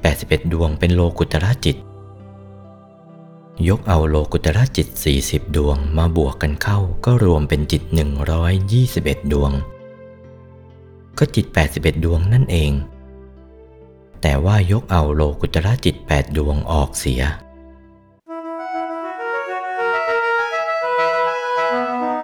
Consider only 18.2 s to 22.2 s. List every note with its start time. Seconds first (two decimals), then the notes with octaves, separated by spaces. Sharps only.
18.29 E4
18.43 E4
18.59 F#5
18.74 E4
18.88 E4
19.03 F#4
19.19 A#4
19.33 C#5
19.48 F#4
19.62 F#4
19.78 A#4
19.93 E5
20.07 A#4
20.22 A#4
20.38 G#5
20.52 E5
20.67 E5
20.83 B4
20.98 E5
21.12 B4
21.27 G#5
21.42 B4
21.57 E5
21.72 B3
21.87 B3
22.01 D#4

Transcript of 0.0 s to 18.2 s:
81 ดวงเป็นโลกุตระจิต ยกเอาโลกุตระจิต 40 ดวงมาบวกกันเข้าก็รวมเป็นจิต 121 ดวง ก็จิต 81 ดวงนั่นเอง แต่ว่ายกเอาโลกุตระจิต8ดดวงออกเสีย